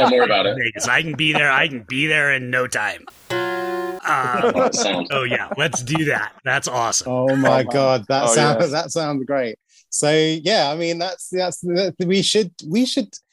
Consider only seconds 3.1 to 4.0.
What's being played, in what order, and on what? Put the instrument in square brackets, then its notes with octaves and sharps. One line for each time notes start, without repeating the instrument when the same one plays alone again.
[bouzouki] F#3 [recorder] F4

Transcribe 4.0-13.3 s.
Um, oh yeah, let's do that. That's awesome. Oh my Oh, god, that Oh, sounds yes. that sounds great. So yeah, I mean that's that's that, we should we should.